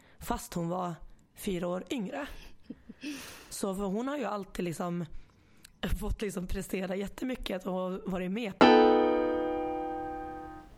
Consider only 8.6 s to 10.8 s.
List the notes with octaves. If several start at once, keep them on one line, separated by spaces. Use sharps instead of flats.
B3 D#4 F4 A4 G5